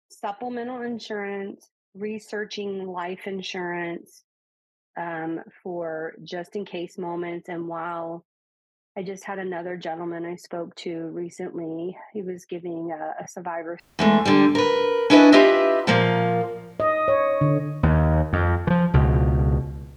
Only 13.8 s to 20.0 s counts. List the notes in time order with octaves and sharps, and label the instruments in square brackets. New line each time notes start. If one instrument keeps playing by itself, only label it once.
[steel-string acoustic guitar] E2 G#3 A3
D3 G3
A#4 B4
C#4 D4 E4 B4 D#5
E4 F4 G4 B4 D#5 E5
A#2 F3 A#3
[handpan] D#5
C#5
D3
[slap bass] D#2
F2
E3 F3
C#2 B2